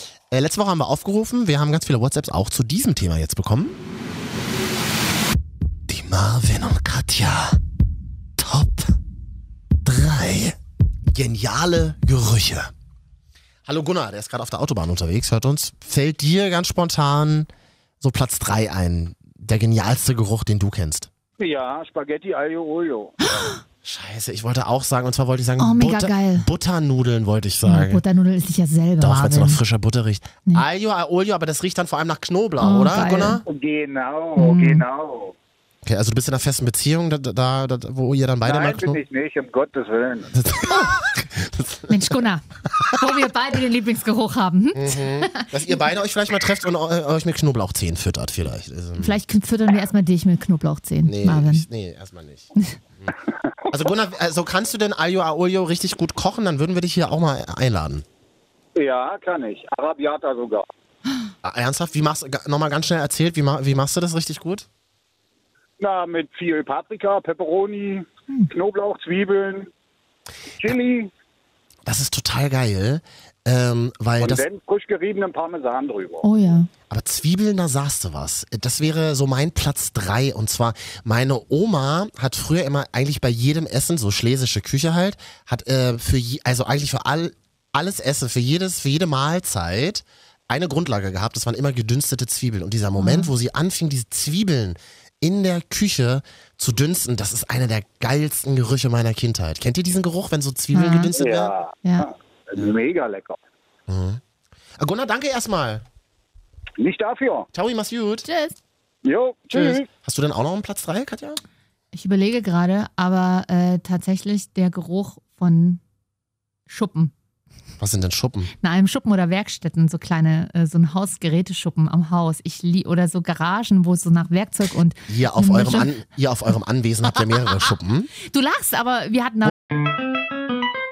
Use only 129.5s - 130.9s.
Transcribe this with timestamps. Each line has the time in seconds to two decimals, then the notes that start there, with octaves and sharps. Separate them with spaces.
129.71 D3
129.86 E5
129.98 C4
130.15 E5
130.31 C#4
130.49 B3
130.62 B5
130.74 C5